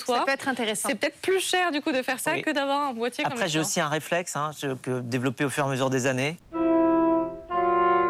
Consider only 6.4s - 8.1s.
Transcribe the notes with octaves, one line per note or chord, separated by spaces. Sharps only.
C3 F3 E4
A#2 F#3 F4